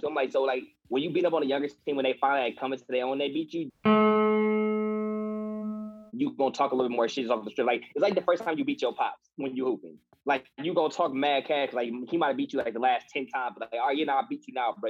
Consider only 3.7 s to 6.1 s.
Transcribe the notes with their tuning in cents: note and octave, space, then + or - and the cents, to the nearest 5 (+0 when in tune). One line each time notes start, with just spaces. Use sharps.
A3 -45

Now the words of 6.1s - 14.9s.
You gonna talk a little bit more shit off the street. Like it's like the first time you beat your pops when you hooping. Like you gonna talk mad cash. Like he might have beat you like the last ten times, but like, oh, you know, I beat you now, bro.